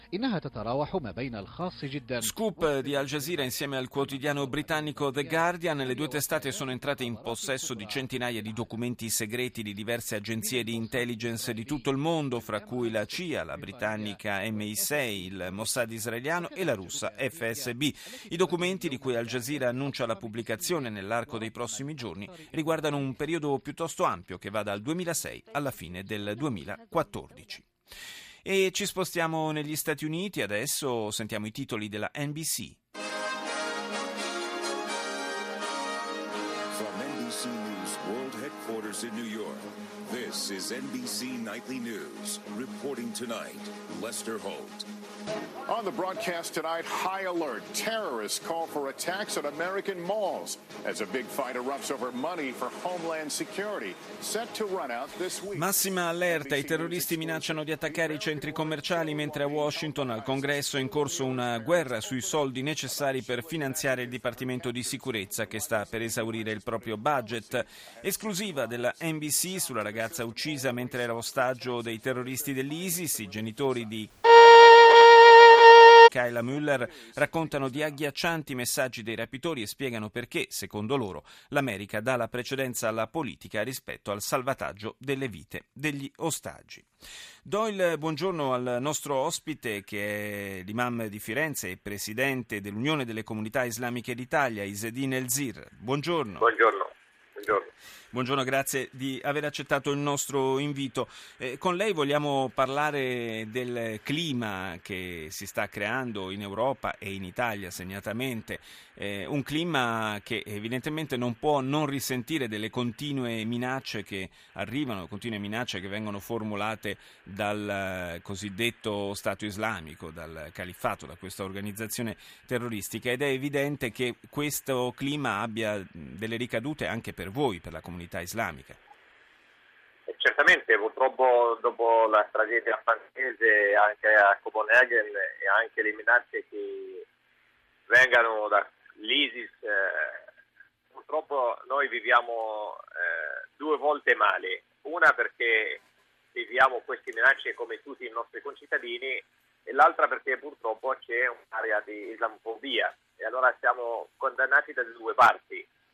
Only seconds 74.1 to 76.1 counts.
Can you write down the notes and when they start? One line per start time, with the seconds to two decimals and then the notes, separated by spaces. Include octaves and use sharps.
74.26 A#4
74.93 A#4
75.61 A#4